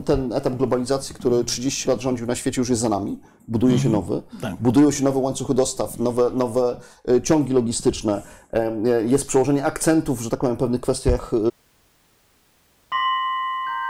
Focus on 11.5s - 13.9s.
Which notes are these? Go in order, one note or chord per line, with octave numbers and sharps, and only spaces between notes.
C6 D6 A#6 B6 F#7
A#5 G6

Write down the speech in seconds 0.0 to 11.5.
ten etap globalizacji, który 30 lat rządził na świecie, już jest za nami. Buduje się nowy. Tak. Budują się nowe łańcuchy dostaw, nowe, nowe y, ciągi logistyczne. Y, Jest przełożenie akcentów, że tak powiem, w pewnych kwestiach